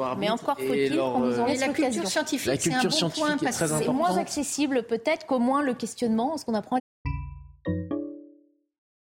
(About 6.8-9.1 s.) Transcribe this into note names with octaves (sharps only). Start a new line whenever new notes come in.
A1 D#2 C#3 B5 D7 E7
F#2 F3 D#4 B4 C#5 A#6
D4 E4 G#4 C#5 D5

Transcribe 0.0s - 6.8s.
mais encore faut-il qu'on nous en laisse La culture scientifique, la culture un bon scientifique point, parce que C'est moins accessible peut-être qu'au moins le questionnement, ce qu'on apprend à